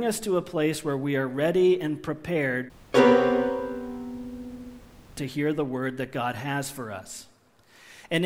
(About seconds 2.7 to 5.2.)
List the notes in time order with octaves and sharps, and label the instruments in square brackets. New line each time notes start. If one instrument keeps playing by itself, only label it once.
[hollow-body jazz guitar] B3 C4 G4 A#4 B4 C#5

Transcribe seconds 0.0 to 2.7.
us to a place where we are ready and prepared